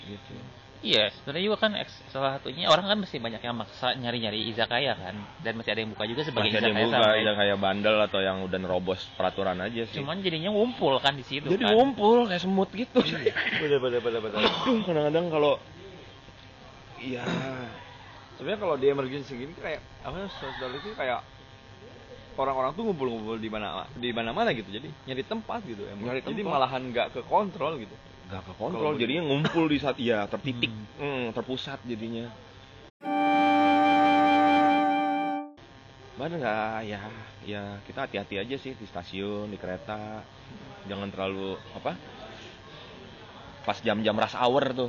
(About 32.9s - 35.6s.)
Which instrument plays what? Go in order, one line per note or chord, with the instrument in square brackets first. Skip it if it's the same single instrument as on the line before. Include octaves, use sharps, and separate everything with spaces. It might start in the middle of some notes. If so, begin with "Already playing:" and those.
[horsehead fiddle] D4 G5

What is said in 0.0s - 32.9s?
gitu Iya, sebenarnya juga kan salah satunya orang kan mesti banyak yang maksa nyari-nyari izakaya kan. Dan masih ada yang buka juga sebagai masih ada yang izakaya buka sampai- yang kayak bandel atau yang udah nerobos peraturan aja sih. Cuman jadinya ngumpul kan di situ jadi kan. ngumpul kayak semut gitu. Bener bener bener bener. Aduh, kadang-kadang kalau iya. Sebenarnya kalau di emergency gini kayak apa sosial itu kayak orang-orang tuh ngumpul-ngumpul di mana di mana-mana gitu. Jadi nyari tempat gitu emang. Nyari Jadi tempat. malahan nggak ke kontrol gitu. nggak ke kontrol jadinya ngumpul di saat iya tertitik Hmm. hmm, terpusat jadinya